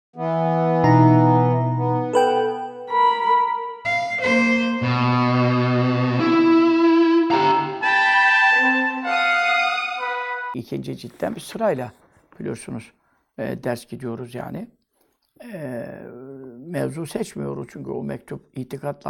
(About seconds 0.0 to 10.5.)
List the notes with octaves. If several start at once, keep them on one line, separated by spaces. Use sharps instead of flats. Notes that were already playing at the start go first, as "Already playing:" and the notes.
E3 B3
B2 D#4 A#5
B3
A4 B4 G5
A#4 B5
F5
A#3 C5
B2
E4
G4 A#5
G5 A5 B5
C4
F5 F#5 D#6
B4